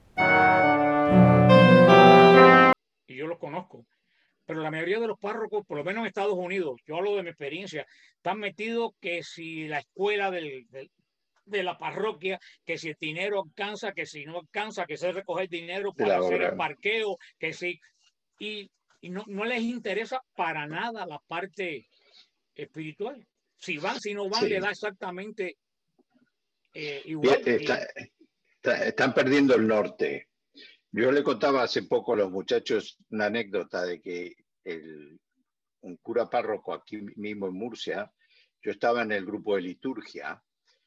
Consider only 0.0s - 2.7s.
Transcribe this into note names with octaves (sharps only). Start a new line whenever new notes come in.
F#2 A2 D#3 F#3 F#5
D3 D4
F2 B2 F#3
F3 B3 C5
C3 F#3 E4 G4
G#2 C4